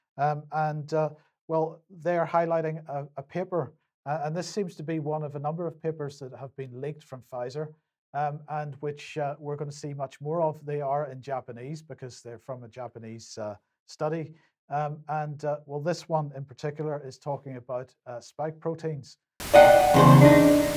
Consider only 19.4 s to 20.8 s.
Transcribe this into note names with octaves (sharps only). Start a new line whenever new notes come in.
D5 D#5 F#5 G5
E2 C#3 C5
D4 D#4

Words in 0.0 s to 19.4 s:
Um, and uh, well, they're highlighting a, a paper, uh, and this seems to be one of a number of papers that have been leaked from Pfizer. Um, and which uh, we're going to see much more of. They are in Japanese because they're from a Japanese uh, study. Um, and uh, well, this one in particular is talking about uh, spike proteins,